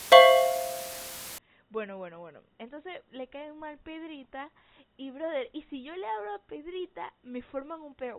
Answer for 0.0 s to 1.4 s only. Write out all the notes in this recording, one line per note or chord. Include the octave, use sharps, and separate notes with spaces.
C5 E5 F5 C#6 F#7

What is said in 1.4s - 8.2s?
Bueno, bueno, bueno. Entonces le cae mal Pedrita y, brother, y si yo le hablo a Pedrita, me forman un peo.